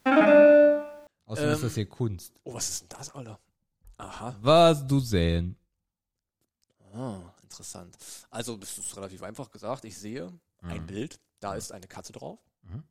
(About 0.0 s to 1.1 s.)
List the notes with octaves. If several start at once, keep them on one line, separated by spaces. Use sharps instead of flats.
C4
C#4
D#4
G#3
D4